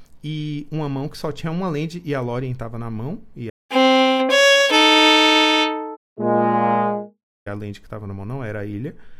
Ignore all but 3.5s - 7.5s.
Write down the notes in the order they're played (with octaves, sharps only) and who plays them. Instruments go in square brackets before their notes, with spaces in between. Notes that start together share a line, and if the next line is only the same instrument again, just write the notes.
[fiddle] C4
C#5
D#4 A4
[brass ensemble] A#2 G#3